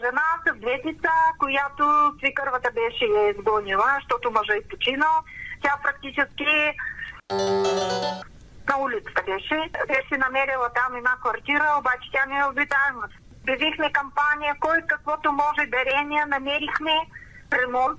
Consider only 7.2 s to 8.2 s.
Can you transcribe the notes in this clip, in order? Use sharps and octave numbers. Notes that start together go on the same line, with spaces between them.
G2
D5
G2
F#3 E5
D5
F#3
B4
D4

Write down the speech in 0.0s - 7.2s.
жена с две деца, която свикървата беше я изгонила, защото мъжа е починал. Тя практически